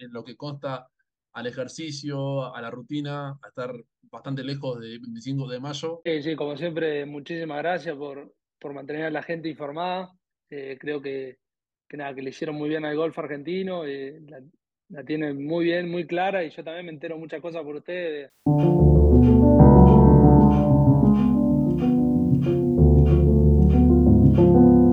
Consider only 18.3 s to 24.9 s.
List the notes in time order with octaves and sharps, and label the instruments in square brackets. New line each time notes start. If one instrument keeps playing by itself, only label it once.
[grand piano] D3
F3
D2
D2
B2
A3
D4
C#2
F#3
A3
D3
D3
G#3
D4
C#3
C#3
G#3
B3
D4
D3
F3
B3
D4
F2
C#3
F3
B3
D2
C#3
F3
A3
D2
F#3
B3
F4
G#2
C#3
F3
B3